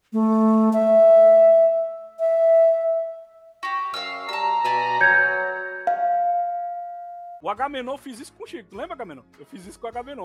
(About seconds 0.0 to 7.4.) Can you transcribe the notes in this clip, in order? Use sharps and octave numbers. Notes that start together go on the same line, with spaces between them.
A3
E5
E5
F#4 G4
F#2 F5 E6
G3 A5 A#5 E6
B2 D5 G#5 B5
F#3 G6 G#6 C#7
F5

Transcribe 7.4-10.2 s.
O Agamenon fez isso contigo, tu lembra, Agamenon? Eu fiz isso com o Agamenon